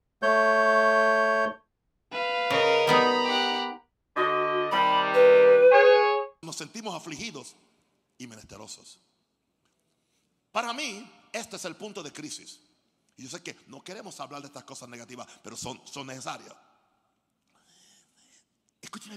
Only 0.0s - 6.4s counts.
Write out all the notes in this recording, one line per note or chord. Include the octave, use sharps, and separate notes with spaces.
A3 C#5 G6
B4 F5
C#3 A#4 D#5
G3 B3 D#4 A#5 B5
G4 F#5
D3 F#4 D#5
C3 D#3 G3 B5
B4
G#4 C#5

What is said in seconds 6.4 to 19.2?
nos sentimos afligidos y menesterosos. Para mí, este es el punto de crisis. Y yo sé que no queremos hablar de estas cosas negativas, pero son, son necesarias. Escúcheme